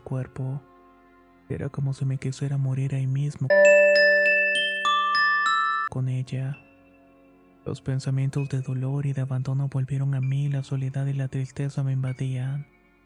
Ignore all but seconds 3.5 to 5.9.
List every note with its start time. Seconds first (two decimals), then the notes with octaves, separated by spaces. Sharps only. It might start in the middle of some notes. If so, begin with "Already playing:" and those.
Already playing: G3 A6
3.65 E7
3.96 A6
4.26 E7
4.55 G7
4.85 D6
5.15 A6
5.46 E6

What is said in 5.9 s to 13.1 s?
con ella. Los pensamientos de dolor y de abandono volvieron a mí, la soledad y la tristeza me invadían.